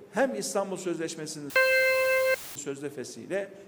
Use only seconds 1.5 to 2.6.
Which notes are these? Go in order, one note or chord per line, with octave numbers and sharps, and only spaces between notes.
C5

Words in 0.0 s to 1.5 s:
hem İstanbul Sözleşmesi'nin